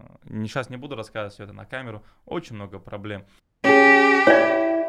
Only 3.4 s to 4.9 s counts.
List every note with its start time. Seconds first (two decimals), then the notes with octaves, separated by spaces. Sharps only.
3.64 C#4 G4 G#4
4.27 E4 C#5 D5